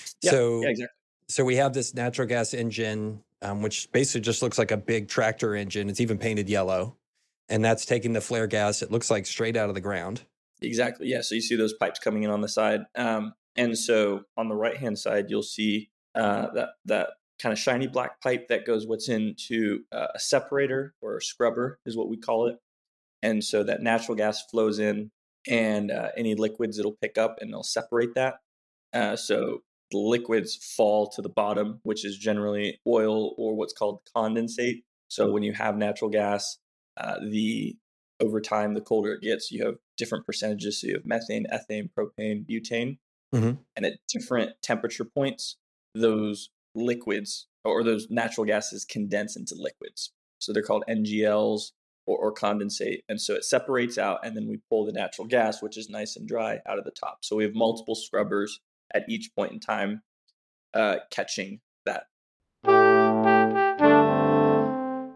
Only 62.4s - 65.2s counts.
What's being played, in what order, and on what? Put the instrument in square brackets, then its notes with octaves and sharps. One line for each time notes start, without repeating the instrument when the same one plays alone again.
[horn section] A2 A3 G4
G4
G4
G2 D3 A3 D4
C4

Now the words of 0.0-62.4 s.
yeah, so yeah, exactly so we have this natural gas engine, um, which basically just looks like a big tractor engine. It's even painted yellow, and that's taking the flare gas. It looks like straight out of the ground. Exactly. Yeah. So you see those pipes coming in on the side, um, and so on the right hand side, you'll see uh, that that kind of shiny black pipe that goes what's into uh, a separator or a scrubber is what we call it. And so that natural gas flows in, and uh, any liquids it'll pick up and they'll separate that. Uh, so the liquids fall to the bottom, which is generally oil or what's called condensate. So when you have natural gas, uh, the over time, the colder it gets, you have different percentages. So you have methane, ethane, propane, butane. Mhm. And at different temperature points, those liquids or those natural gases condense into liquids. So they're called NGLs or, or condensate. And so it separates out, and then we pull the natural gas, which is nice and dry, out of the top. So we have multiple scrubbers at each point in time uh, catching that